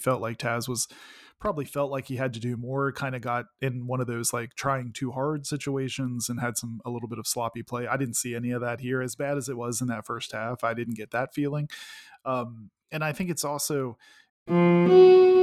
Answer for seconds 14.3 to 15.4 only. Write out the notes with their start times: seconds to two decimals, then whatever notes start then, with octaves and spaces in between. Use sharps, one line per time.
14.49 F3
14.89 F#4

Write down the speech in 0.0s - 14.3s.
felt like Taz was probably felt like he had to do more, kind of got in one of those like trying too hard situations and had some a little bit of sloppy play. I didn't see any of that here, as bad as it was in that first half. I didn't get that feeling, um, and I think it's also